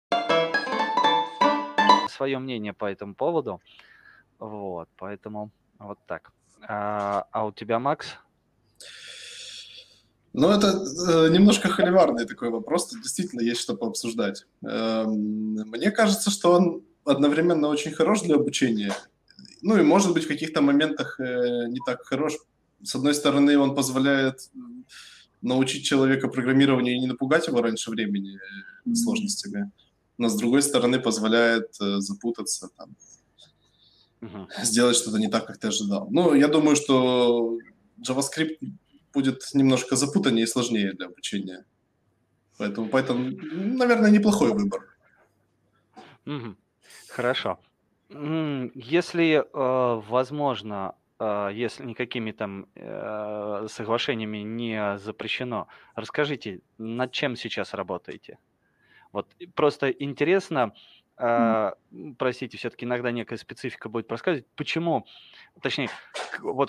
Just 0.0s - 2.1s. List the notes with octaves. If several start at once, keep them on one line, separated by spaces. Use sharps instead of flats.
F5
E3 E5
G#5
C4
A3
A5
B5
E3 A5
A3 D4 B5
G#3 A5
B5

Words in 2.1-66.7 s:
свое мнение по этому поводу. Вот, поэтому вот так. А, а у тебя, Макс? Ну, это э, немножко холиварный такой вопрос. Тут действительно есть что пообсуждать. Э, мне кажется, что он одновременно очень хорош для обучения. Ну и, может быть, в каких-то моментах э, не так хорош. С одной стороны, он позволяет научить человека программированию и не напугать его раньше времени э, сложностями. Но с другой стороны, позволяет э, запутаться, там, угу. сделать что-то не так, как ты ожидал. Ну, я думаю, что JavaScript будет немножко запутаннее и сложнее для обучения. Поэтому Python, наверное, неплохой выбор. Хорошо. Если э, возможно, э, если никакими там э, соглашениями не запрещено, расскажите, над чем сейчас работаете? Вот просто интересно, э, простите, все-таки иногда некая специфика будет проскальзывать. Почему, точнее, вот